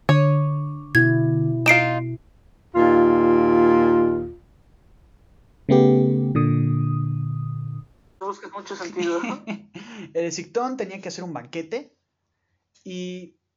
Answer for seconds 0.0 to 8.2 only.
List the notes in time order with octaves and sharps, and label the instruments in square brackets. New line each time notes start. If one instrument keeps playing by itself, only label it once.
[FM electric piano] D3 [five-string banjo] C#5
[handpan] B2 E4 [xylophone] G#6
[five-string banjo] D#4 F4 [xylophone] C7 D7 E7
[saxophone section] D#2 A#2 F4
[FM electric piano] C#3 A3 B3 G4
A#2 D3 D#6